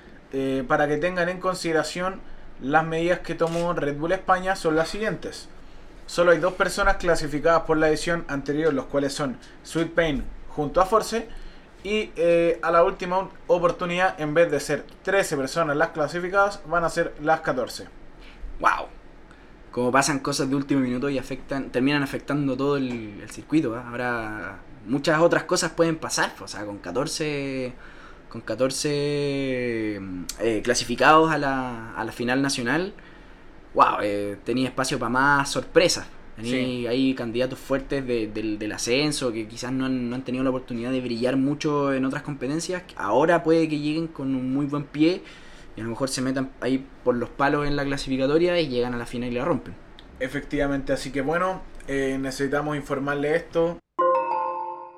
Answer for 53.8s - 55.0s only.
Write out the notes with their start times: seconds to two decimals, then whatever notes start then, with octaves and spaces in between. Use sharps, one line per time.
53.99 F4 C5 C6
54.15 A#5
54.31 A5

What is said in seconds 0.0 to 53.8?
eh, para que tengan en consideración las medidas que tomó Red Bull España son las siguientes. Solo hay dos personas clasificadas por la edición anterior, los cuales son Sweet Pain junto a Force. Y eh, a la última oportunidad, en vez de ser 13 personas las clasificadas, van a ser las 14. ¡Wow! Como pasan cosas de último minuto y afectan, terminan afectando todo el, circuito. ¿ah? Ahora muchas otras cosas pueden pasar. O sea, con 14, con 14 mm, eh, clasificados a la, a la final nacional, wow, eh, tenía espacio para más sorpresas. Sí. ahí candidatos fuertes de- del, del ascenso que quizás no han, no han tenido la oportunidad de brillar mucho en otras competencias. Ahora puede que lleguen con un muy buen pie y a lo mejor se metan ahí por los palos en la clasificatoria y llegan a la final y la rompen. Efectivamente, así que bueno, eh, necesitamos informarle esto.